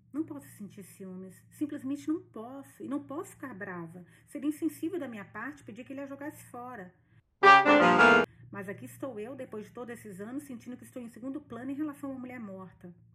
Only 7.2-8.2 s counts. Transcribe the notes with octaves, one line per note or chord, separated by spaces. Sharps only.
C#3 G4
D2 G#2 C4 D4
G2 A#2 F3
E2 G#2 A3 A#3 F5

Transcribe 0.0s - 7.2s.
Não posso sentir ciúmes. Simplesmente não posso. E não posso ficar brava. Seria insensível da minha parte pedir que ele a jogasse fora.